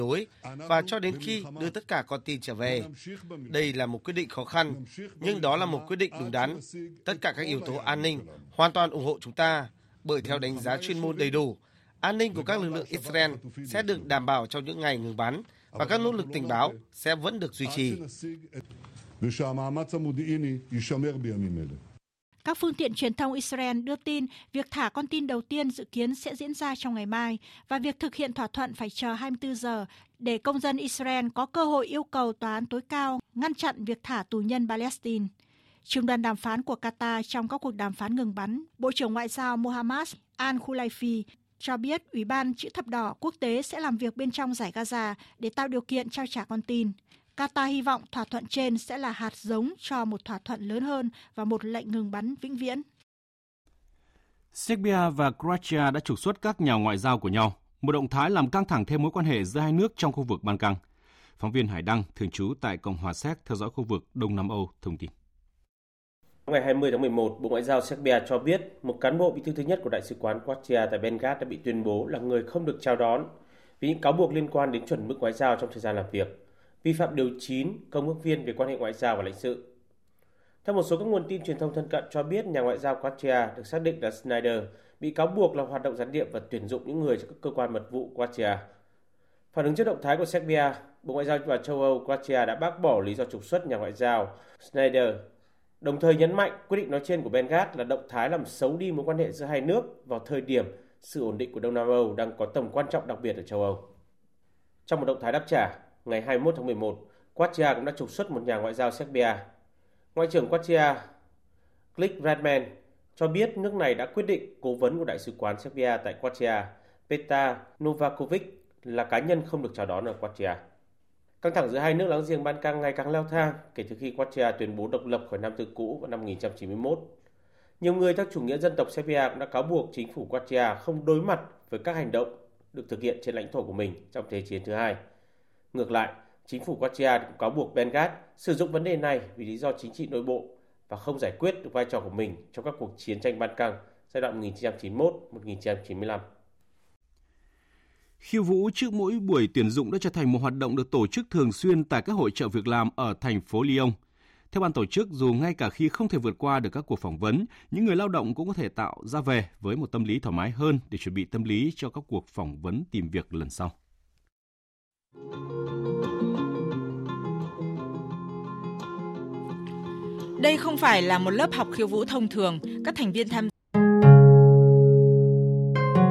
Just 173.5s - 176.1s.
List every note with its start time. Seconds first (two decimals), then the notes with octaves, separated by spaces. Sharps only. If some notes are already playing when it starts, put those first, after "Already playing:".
173.74 G#3
174.02 C#3
175.75 C5
175.95 F#3